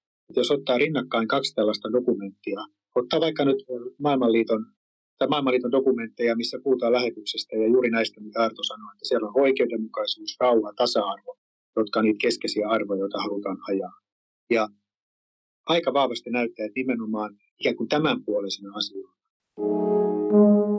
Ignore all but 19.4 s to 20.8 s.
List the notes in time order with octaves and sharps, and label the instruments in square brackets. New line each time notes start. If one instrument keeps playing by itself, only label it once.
[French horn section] F#3 A3 D#4 G#4
[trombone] G#3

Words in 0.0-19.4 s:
että jos ottaa rinnakkain kaksi tällaista dokumenttia, ottaa vaikka nyt maailmanliiton, tai maailmanliiton dokumentteja, missä puhutaan lähetyksestä ja juuri näistä, mitä Arto sanoi, että siellä on oikeudenmukaisuus, rauha, tasa-arvo, jotka on niitä keskeisiä arvoja, joita halutaan ajaa. Ja aika vahvasti näyttää, että nimenomaan ikään kuin tämänpuolisena asioina